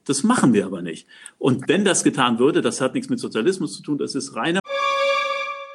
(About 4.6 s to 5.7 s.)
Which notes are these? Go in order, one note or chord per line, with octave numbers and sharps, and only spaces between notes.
C#5 D6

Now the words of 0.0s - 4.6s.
Das machen wir aber nicht. Und wenn das getan würde, das hat nichts mit Sozialismus zu tun, das ist reine